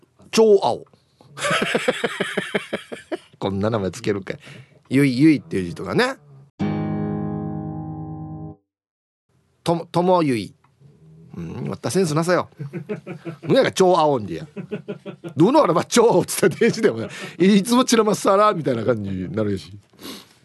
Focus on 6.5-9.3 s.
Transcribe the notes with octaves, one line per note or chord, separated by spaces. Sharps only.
E2 G#2 D#3 G#3 F4